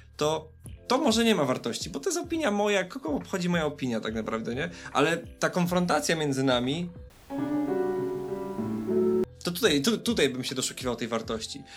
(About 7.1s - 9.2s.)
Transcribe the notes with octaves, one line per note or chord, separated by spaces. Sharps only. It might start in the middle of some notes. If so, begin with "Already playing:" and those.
C#4
C#3 D4
G3 F#4
C#3
G3
A2
F#3 A3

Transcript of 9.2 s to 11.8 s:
to tutaj, tu, tutaj bym się doszukiwał tej wartości.